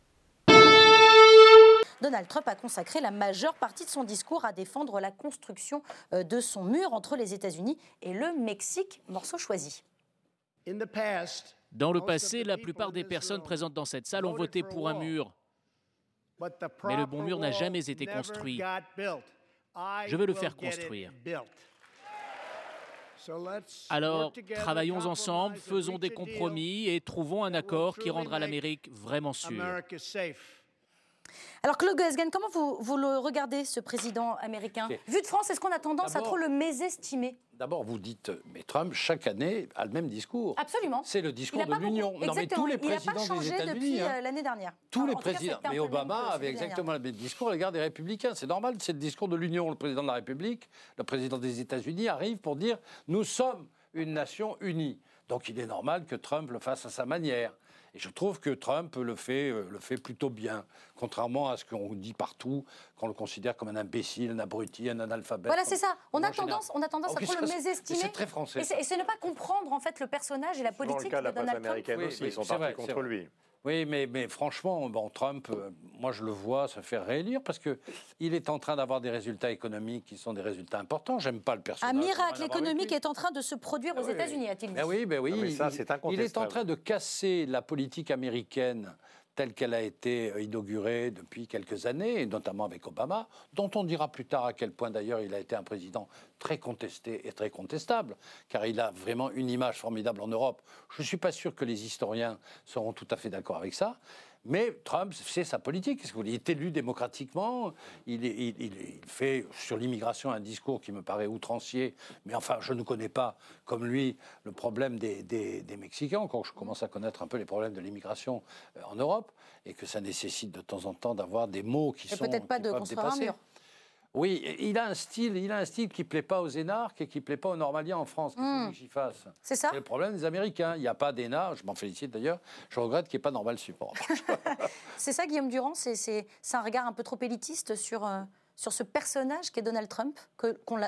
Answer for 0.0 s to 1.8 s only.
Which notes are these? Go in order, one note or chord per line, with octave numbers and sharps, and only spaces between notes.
A4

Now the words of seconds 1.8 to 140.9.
Donald Trump a consacré la majeure partie de son discours à défendre la construction euh, de son mur entre les États-Unis et le Mexique, morceau choisi. Dans le passé, la plupart des personnes présentes dans cette salle ont voté pour un mur. Mais le bon mur n'a jamais été construit. Je veux le faire construire. Alors, travaillons ensemble, faisons des compromis et trouvons un accord qui rendra l'Amérique vraiment sûre. Alors Claude Goesgen, comment vous, vous le regardez, ce président américain. Vu de France, est-ce qu'on a tendance à trop le mésestimer D'abord, vous dites, mais Trump, chaque année, a le même discours. Absolument. C'est le discours de l'Union. Non, mais tous les Il présidents pas changé des États-Unis. depuis hein. euh, l'année dernière. Tous les cas, présidents. Mais Obama avait exactement le même discours à l'égard des républicains. C'est normal, c'est le discours de l'Union. Le président de la République, le président des États-Unis arrive pour dire nous sommes une nation unie. Donc il est normal que Trump le fasse à sa manière. Et je trouve que Trump le fait, euh, le fait plutôt bien, contrairement à ce qu'on dit partout, qu'on le considère comme un imbécile, un abruti, un analphabète. Voilà, c'est ça. On a tendance, on a tendance à trop le mésestimer. C'est très français. Et c'est ne pas comprendre en fait le personnage et la politique cas de Donald Trump. américaine Oui, aussi, ils sont partis vrai, contre lui. Oui, mais, mais franchement, bon, Trump, euh, moi je le vois se faire réélire parce que il est en train d'avoir des résultats économiques qui sont des résultats importants. J'aime pas le Un personnage. à miracle économique est en train de se produire aux Ah oui. États-Unis, a-t-il dit Ben oui, ben oui. Ah, mais ça, il- est en train de casser la politique américaine telle qu'elle a été euh, inaugurée depuis quelques années, notamment avec Obama, dont on dira plus tard à quel point d'ailleurs il a été un président très contesté et très contestable, car il a vraiment une image formidable en Europe. Je ne suis pas sûr que les historiens seront tout à fait d'accord avec ça. Mais Trump, c'est sa politique. Qu'est-ce que vous voulez Il est élu démocratiquement. Il, fait sur l'immigration un discours qui me paraît outrancier. Mais enfin, je ne connais pas, comme lui, le problème des, des- des Mexicains. Quand je commence à connaître un peu les problèmes de l'immigration euh, en Europe, et que ça nécessite de temps en temps d'avoir des mots qui Et sont peut-être pas de construire un dépasser. mur. Oui, il a un style, il a un style qui plaît pas aux énarques et qui plaît pas aux normaliens en France. Qu'est-ce que fasse Hmm. C'est ça C'est le problème des Américains. Il n'y a pas d'énarques, je m'en félicite d'ailleurs. Je regrette qu'il n'y ait pas de normal support. C'est ça, Guillaume Durand C'est c'est- c'est un regard un peu trop élitiste sur, euh, sur ce personnage qu'est Donald Trump, que-